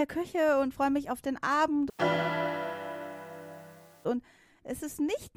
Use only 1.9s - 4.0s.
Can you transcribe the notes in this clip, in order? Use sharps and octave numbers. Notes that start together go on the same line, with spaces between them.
G2 E3 D4 F4 E5 F6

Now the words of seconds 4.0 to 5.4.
und es ist nicht